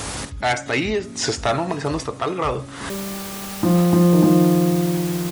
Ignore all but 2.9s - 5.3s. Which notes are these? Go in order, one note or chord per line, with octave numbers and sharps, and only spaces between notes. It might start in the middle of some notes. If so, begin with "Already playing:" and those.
Already playing: G3
F3
F3
D#3
F3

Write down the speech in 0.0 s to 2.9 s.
hasta ahí se está normalizando hasta tal grado